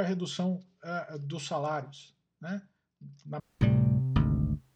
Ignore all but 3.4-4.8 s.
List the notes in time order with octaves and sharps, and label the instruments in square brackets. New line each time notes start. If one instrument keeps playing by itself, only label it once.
[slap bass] D2 A2 G3 [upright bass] C3
[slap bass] G#1 D2